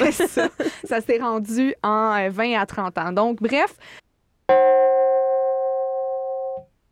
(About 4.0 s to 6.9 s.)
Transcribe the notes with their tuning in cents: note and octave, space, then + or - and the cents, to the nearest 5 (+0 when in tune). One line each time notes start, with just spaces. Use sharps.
C5 +30 F#5 +35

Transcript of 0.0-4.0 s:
C'est ça. ça s'est rendu en euh, 20 à 30 ans. Donc, bref,